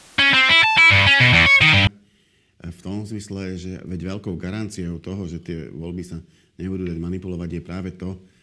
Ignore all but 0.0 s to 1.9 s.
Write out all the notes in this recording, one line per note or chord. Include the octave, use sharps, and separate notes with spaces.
C#4
C4
E4
A5
E4
G2
C#4
B2
E2
C#5
D#3
G2